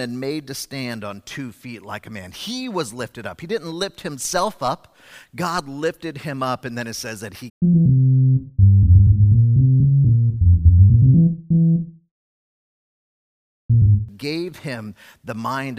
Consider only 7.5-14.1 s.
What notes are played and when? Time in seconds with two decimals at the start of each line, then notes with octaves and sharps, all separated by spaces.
7.62 F3
7.73 E3
7.86 C3
8.59 G2
8.83 F2
8.95 G2
9.07 G#2
9.20 G#2
9.31 A#2
9.56 C3
9.80 C#3
10.04 A#2
10.41 F2
10.53 E2
10.65 F2
10.78 G2
10.90 A#2
11.02 C3
11.14 E3
11.50 E3
13.69 A#2
13.82 G#2